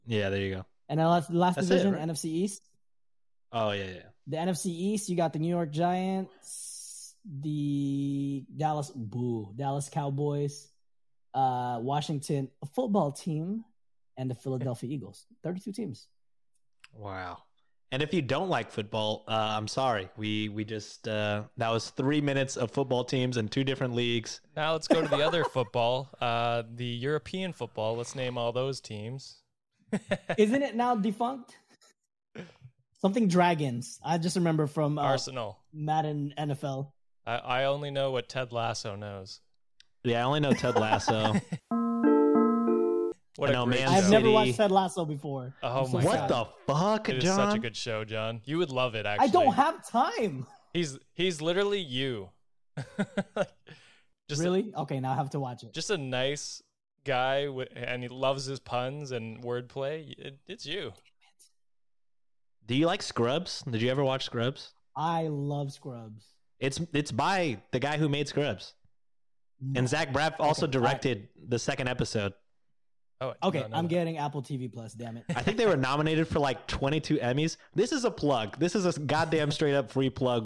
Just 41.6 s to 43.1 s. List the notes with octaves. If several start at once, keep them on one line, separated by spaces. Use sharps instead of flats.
A#3
D4 F4 A4
A#3
D4 F4 A4